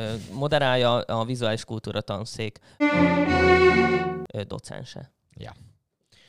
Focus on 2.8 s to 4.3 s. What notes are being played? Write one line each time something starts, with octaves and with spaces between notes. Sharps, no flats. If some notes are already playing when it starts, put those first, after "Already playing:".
Already playing: D4
F2 C#3 F3
E2 C#3 F3 F#4
D#2 D3 F3